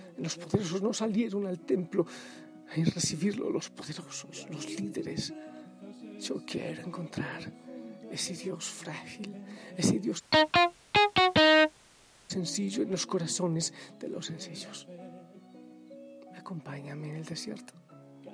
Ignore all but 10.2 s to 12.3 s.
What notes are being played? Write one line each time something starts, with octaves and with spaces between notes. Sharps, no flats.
D#4
F4
G#4
F#4
D#4